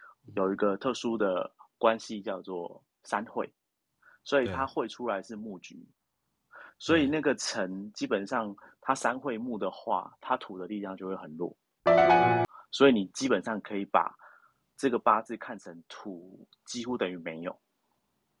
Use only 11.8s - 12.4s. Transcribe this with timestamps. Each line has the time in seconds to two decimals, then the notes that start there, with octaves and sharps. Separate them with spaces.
11.86 F3 D5 E5
11.97 E5 F#5
12.04 F3
12.10 F#5 G#5
12.22 A#2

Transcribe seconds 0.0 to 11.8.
有一个特殊的。关系叫做三会，所以它会出来是木局，所以那个辰基本上它三会木的话，它土的力量就会很弱，